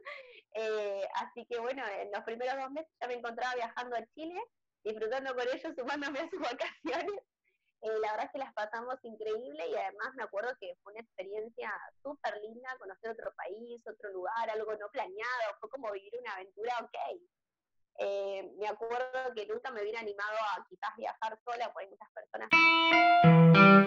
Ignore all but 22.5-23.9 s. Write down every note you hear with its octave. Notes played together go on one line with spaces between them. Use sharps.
E4
F5
E3
G3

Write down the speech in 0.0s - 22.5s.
Eh, así que bueno, en los primeros dos meses ya me encontraba viajando a Chile, disfrutando con ellos, sumándome a sus vacaciones. Eh, la verdad es que las pasamos increíble y además me acuerdo que fue una experiencia súper linda, conocer otro país, otro lugar, algo no planeado, fue como vivir una aventura, ok. Eh, me acuerdo que nunca me hubiera animado a quizás viajar sola, porque muchas personas